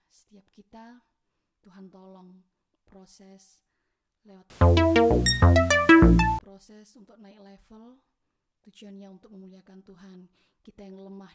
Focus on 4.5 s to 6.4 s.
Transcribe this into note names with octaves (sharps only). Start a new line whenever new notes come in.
F2
E4
A#3
B1
A#6
F2
E5
D5
E4
A#1
A5